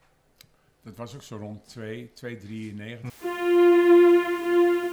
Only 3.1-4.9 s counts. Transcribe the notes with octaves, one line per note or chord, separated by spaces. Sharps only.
F4
F4